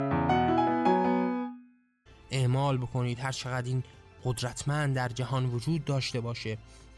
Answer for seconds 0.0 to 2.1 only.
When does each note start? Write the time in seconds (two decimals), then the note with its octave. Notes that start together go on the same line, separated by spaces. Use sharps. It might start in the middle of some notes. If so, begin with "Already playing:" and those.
Already playing: C#3 E5
0.11 E2
0.29 B2 F#5
0.48 E4
0.58 G#5
0.67 B3
0.85 F#3 G#5
1.04 B3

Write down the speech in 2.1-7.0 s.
اعمال بکنید هر چقدر این قدرتمند در جهان وجود داشته باشه